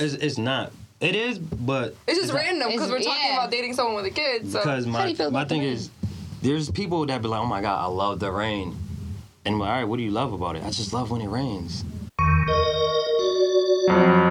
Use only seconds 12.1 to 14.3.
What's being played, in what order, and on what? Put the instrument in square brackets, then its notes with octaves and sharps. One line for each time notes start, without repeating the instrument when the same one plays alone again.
[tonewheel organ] E2 D#3 [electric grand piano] C#6
[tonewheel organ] A#4 D#5
F#4 D5
[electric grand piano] F2 F#3